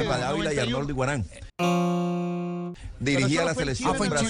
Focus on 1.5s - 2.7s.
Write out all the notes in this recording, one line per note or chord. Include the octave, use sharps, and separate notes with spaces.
F3 C#4